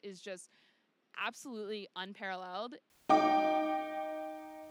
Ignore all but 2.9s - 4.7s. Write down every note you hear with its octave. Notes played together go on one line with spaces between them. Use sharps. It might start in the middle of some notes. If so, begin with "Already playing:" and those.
D#4 G5 D6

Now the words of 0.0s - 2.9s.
is just absolutely unparalleled.